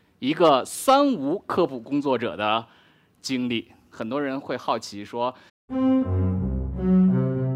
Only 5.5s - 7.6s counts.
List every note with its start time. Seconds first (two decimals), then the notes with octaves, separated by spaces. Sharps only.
5.71 C4
6.05 F#2
6.38 C2
6.75 F#3
7.10 C3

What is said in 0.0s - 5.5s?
一个三无科普工作者的经历，很多人会好奇说，